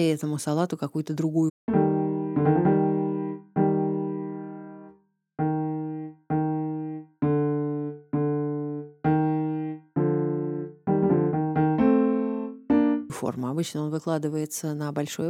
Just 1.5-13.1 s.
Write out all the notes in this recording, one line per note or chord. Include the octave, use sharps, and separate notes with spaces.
A3
D#3 G3
D3
D#3
F3
D#3 G3
D#3 G3
D#3
D#3
D3
D3
D#3
D3 F3
D#3 G3
G3
D3 F3
D#3
D#3
A3 C4
A#3 D4